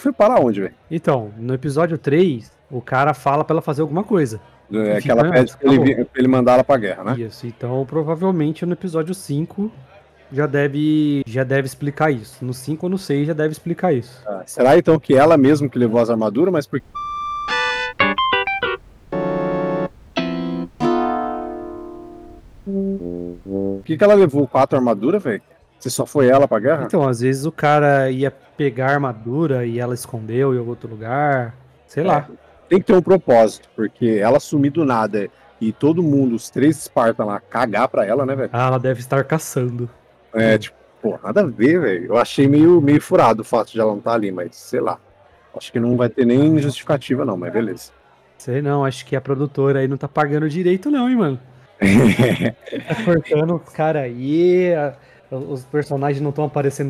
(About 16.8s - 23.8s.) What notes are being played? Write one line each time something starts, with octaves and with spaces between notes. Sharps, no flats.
D6
B4 A5
G3 D4 G#4 C#5
C6
G4 B4
G5
F#4 G4 A#4 B4
D#3 F3 F#3 C#4 A4 C#5
F3 B3 C4 E4 E5
B3 D#4 F4 A4
G3
F2
G2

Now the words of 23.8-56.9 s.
que, que ela levou quatro armaduras, velho? Se só foi ela pra guerra? Então, às vezes o cara ia pegar a armadura e ela escondeu em outro lugar. Sei lá. Tem que ter um propósito, porque ela sumir do nada e todo mundo, os três Spartan lá, cagar pra ela, né, velho? Ah, ela deve estar caçando. É, tipo, pô, nada a ver, velho. Eu achei meio, meio furado o fato de ela não estar ali, mas sei lá. Acho que não vai ter nem justificativa, não, mas beleza. Sei não, acho que a produtora aí não tá pagando direito, não, hein, mano. Tá cortando os caras aí, a- os personagens não estão aparecendo